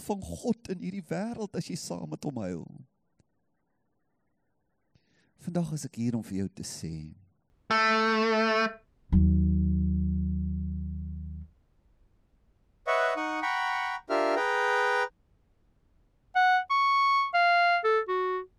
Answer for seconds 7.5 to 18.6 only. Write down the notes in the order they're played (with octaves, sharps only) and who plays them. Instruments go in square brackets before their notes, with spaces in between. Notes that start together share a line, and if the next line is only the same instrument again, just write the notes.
[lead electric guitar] A3
[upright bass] D#2 F#3
[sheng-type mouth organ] B4 C#5 D#5 E5 F#5 C#6
D#4 F#5 C#6 D#6
F#5 G5 A#5 B5 C#6
D4 F4 G4 A#4 E5 F6
G#4 B4 G5 A#5
[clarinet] F#5
C#6
F5
A4
F#4